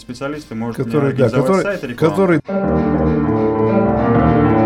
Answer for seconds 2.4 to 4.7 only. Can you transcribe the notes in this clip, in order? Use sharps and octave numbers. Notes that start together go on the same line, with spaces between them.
G3
D#2
D3
D#2
D3
A2
A3
A2
G3
C2
A#2
D#2
D3
A2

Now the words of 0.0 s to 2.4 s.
специалист и может который, да, который, сайт и который,